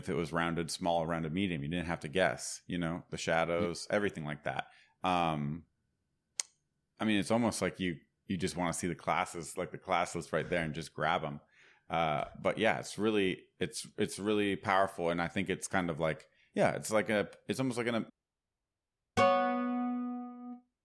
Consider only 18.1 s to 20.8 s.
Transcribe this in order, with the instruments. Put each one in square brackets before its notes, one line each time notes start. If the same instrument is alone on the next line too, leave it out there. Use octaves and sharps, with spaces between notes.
[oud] B3 C#5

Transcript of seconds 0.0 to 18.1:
if it was rounded, small, rounded, medium. You didn't have to guess. You know the shadows, yeah. everything like that. Um, I mean, it's almost like you you just want to see the classes, like the class list right there, and just grab them. Uh, but yeah, it's really, it's, it's really powerful. And I think it's kind of like, yeah, it's like a, it's almost like an,